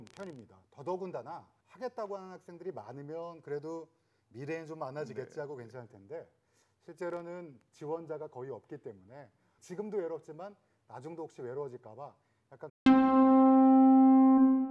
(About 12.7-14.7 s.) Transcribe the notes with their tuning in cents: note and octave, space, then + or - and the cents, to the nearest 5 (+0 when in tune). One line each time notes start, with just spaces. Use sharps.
C4 +15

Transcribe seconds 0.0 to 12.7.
편입니다. 더더군다나 하겠다고 하는 학생들이 많으면 그래도 미래엔 좀 많아지겠지 하고 괜찮을 텐데 실제로는 지원자가 거의 없기 때문에 지금도 외롭지만 나중도 혹시 외로워질까 봐 약간